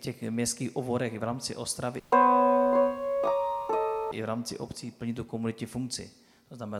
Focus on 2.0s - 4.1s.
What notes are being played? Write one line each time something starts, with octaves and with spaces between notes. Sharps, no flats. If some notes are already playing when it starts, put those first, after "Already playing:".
B3 C5 C#5
C#5 C6
A#5 D6 D#6
A4 D#5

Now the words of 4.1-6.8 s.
i v rámci obcí plní tu komunitě funkci. To znamená